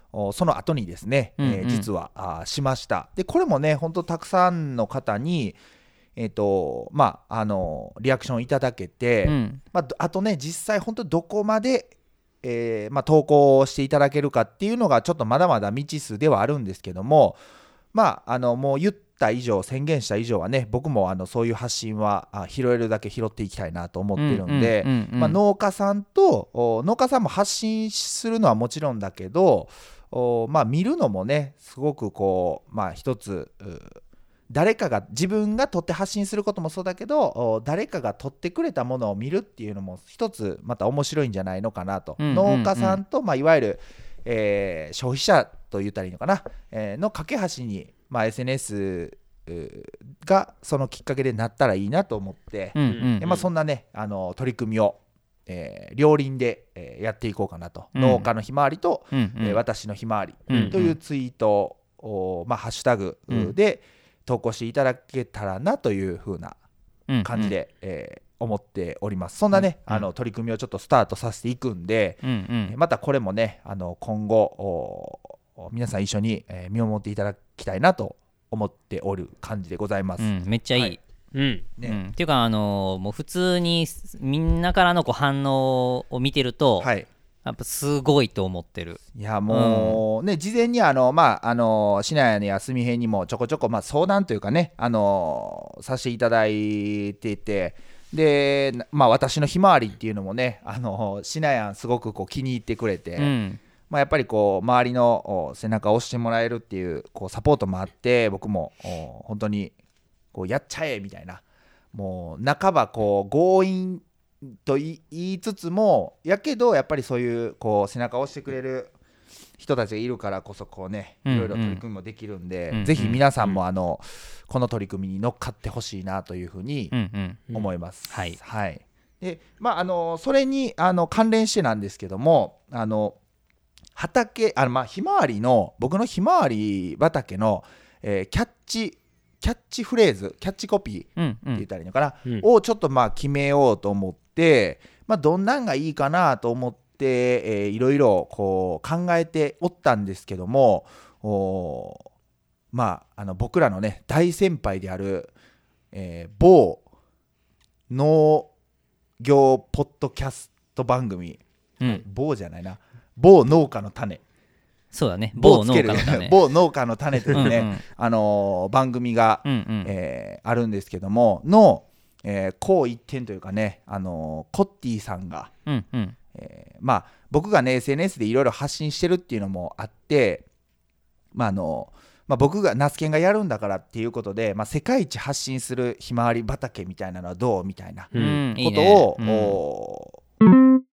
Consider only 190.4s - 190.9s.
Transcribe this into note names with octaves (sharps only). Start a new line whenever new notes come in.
A3
F#3
C4